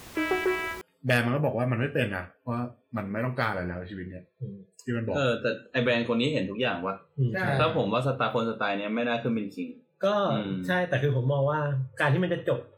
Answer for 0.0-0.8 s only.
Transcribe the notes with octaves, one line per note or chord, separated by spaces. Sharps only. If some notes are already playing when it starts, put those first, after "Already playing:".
D#4 E4
F#4
E4 F#4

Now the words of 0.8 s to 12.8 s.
แบรนด์มันก็บอกว่ามันไม่เป็นนะเพราะว่า มันไม่ต้องการอะไรแล้วชีวิตเนี่ยอืมที่มันบอกเออแต่ไอแบรนด์คนนี้เห็นทุกอย่างว่ะอืมใช่ถ้าผมว่าสไตล์คนสไตล์เนี้ยไม่น่าขึ้นเป็น king ก็อืมใช่แต่คือผมมองว่าการที่มันจะจบ